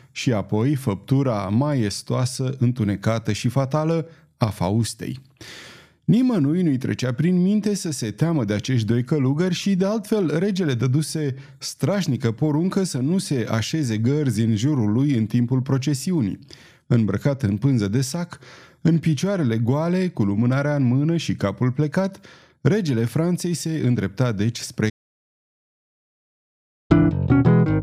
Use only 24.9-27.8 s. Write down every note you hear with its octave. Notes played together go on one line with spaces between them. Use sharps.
G#1 C#2 E3 D4
F#1
D#1 B2 C#4
B2 E3 G3 G#3
G#1 D#3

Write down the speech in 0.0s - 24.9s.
și apoi făptura maestoasă, întunecată și fatală a Faustei. Nimănui nu-i trecea prin minte să se teamă de acești doi călugări și, de altfel, regele dăduse strașnică poruncă să nu se așeze gărzi în jurul lui în timpul procesiunii. Îmbrăcat în pânză de sac, în picioarele goale, cu lumânarea în mână și capul plecat, regele Franței se îndrepta deci spre